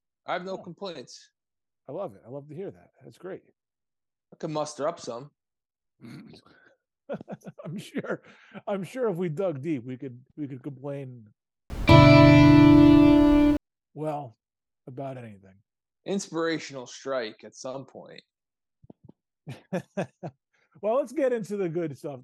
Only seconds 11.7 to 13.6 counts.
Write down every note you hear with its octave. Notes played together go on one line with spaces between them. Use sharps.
G1 B2 D3 D4 E4